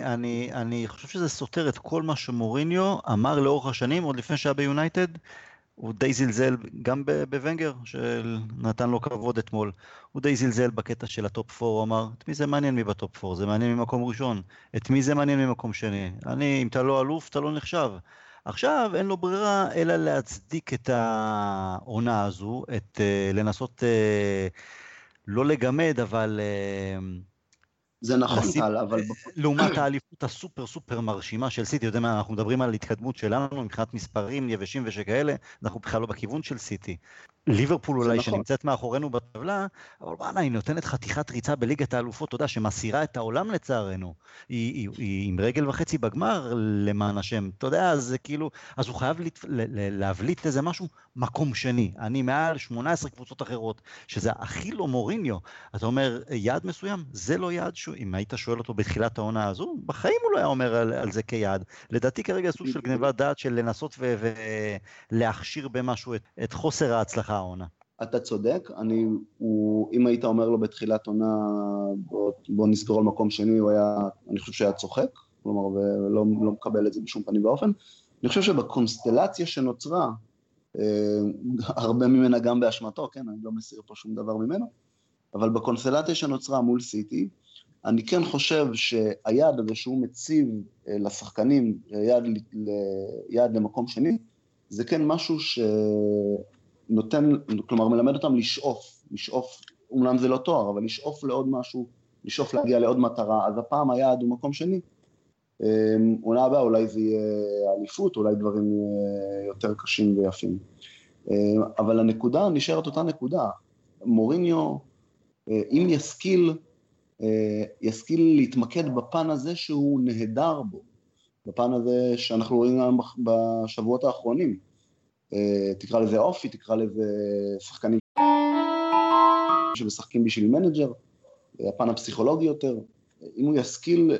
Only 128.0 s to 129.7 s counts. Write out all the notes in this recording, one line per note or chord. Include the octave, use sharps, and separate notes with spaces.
D4 G#5 A#5
E4
A5 B5
A#5 C6
C#6 D#6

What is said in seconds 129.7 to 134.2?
שמשחקים בשביל מנג'ר, הפן הפסיכולוגי יותר. אם הוא ישכיל